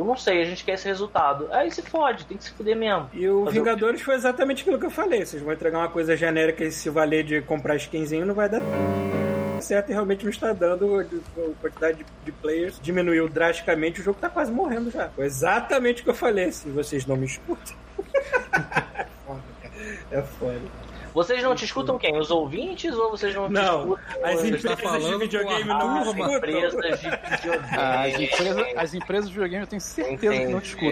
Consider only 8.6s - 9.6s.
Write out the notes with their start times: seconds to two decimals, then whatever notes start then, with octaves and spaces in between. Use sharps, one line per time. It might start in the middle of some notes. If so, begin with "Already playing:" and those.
Already playing: G2 D#3 G#3 C#4
8.73 G2
9.11 D#3 G#3 C#4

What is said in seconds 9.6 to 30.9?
certo e realmente não está dando. A quantidade de, de players diminuiu drasticamente. O jogo tá quase morrendo já. Foi exatamente o que eu falei. Se vocês não me escutam. é foda, cara. É foda. Vocês não te escutam quem? Os ouvintes ou vocês não, Não, te as escutam? empresas tá falando de videogame não me turma. As escutam. empresas de videogame. Ah, as, empresas, as empresas de videogame eu tenho certeza que não te Entendi.